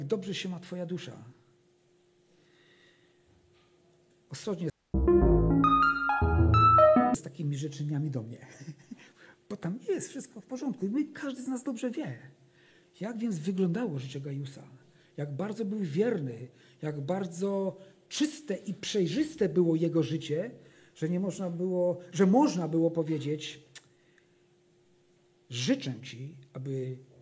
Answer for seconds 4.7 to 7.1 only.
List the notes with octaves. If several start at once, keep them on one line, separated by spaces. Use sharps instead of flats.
C2
F4
A1
C#4
D#6
F6
G#5
E2
A2
E6
D#5
B3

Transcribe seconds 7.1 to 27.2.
z takimi życzeniami do mnie, bo tam jest wszystko w porządku i my, każdy z nas dobrze wie. Jak więc wyglądało życie Gajusa? Jak bardzo był wierny, jak bardzo czyste i przejrzyste było jego życie, że nie można było, że można było powiedzieć, życzę Ci, aby